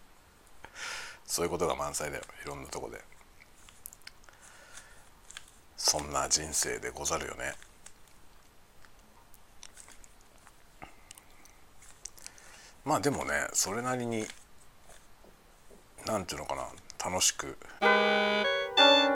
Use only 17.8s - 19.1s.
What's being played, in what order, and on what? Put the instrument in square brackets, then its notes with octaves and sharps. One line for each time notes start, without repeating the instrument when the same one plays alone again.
[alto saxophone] G#3 [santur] G4 A#4 B4
[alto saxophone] C#5
[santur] C#4 D4 G4 [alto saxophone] A5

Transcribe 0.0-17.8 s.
そういうことが満載だよ。いろんなとこで。そんな人生でござるよね。まあでもねそれなりになんていうのかな？楽しく